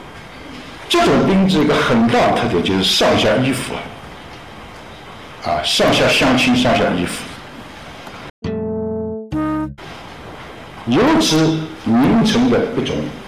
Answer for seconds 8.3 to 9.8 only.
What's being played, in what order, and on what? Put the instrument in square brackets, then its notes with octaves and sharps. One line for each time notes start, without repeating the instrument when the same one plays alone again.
[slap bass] F2 A#2 G3 [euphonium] A3
[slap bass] C#2 [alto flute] D#4